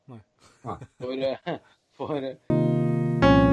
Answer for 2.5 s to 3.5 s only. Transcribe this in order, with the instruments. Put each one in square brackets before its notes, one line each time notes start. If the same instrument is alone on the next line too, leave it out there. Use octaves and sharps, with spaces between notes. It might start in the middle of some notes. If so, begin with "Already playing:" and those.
Already playing: [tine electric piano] C3 D#3 A#3 F4 [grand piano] D#4
[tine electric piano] C2 A#2 F3 C4 [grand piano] C#4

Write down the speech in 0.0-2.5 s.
Nei. For, for